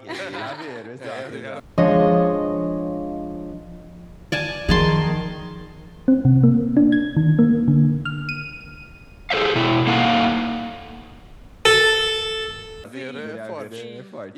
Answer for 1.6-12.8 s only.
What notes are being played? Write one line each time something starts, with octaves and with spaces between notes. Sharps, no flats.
F3 G#3 D4 C#5 D#5
D5 G#5 A5
D#3 F3 G#4 A5 C6
C4
C3
A#3
D4
G#6
D#3
A#3
D3
F6
D#7
G#4 A4 C5 E5 F5
B2 E4
A#3 D#4 A4 F5 F#5
A4